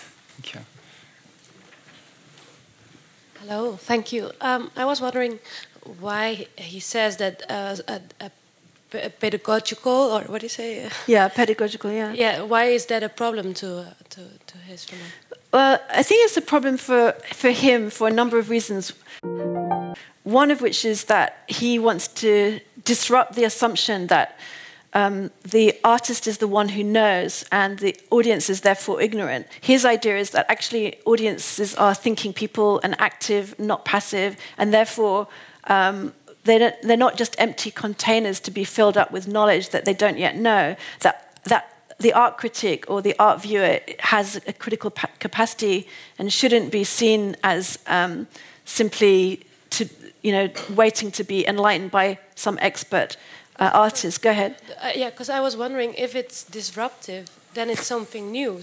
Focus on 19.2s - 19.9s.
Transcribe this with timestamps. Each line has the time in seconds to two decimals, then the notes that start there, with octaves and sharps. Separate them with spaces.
19.23 F3 A#4
19.39 F3 D5
19.55 F5
19.64 F3
19.71 G5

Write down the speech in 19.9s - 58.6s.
One of which is that he wants to disrupt the assumption that um, the artist is the one who knows and the audience is therefore ignorant. His idea is that actually audiences are thinking people and active, not passive, and therefore um, they don't, they're not just empty containers to be filled up with knowledge that they don't yet know. That, that the art critic or the art viewer has a critical pa- capacity and shouldn't be seen as um, simply to, you know, waiting to be enlightened by some expert uh, artist. Go ahead. Uh, yeah, because I was wondering if it's disruptive, then it's something new.